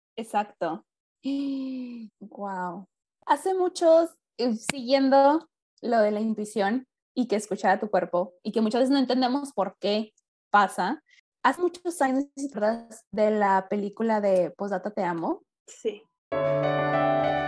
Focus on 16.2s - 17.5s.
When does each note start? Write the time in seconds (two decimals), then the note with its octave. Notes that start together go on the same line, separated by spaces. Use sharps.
16.32 D3 C#5 E5
16.63 D5 F#5
16.79 D4
16.93 E5 G5
17.19 G5
17.24 D5 F#5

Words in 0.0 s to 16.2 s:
Exacto. Wow. Hace muchos, eh, siguiendo lo de la intuición y que escuchar a tu cuerpo y que muchas veces no entendemos por qué pasa. Hace muchos años. De la película de Posdata Te Amo. Sí.